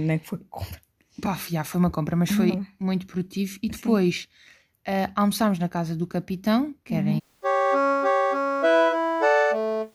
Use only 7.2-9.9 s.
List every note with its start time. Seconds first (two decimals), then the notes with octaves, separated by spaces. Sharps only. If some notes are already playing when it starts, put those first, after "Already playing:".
7.44 G4 C#5
7.73 C#4
8.03 G4 C#5
8.32 C#4
8.63 E4 B4 E5
8.92 E4
9.21 A4 D5 F#5 A5
9.52 A3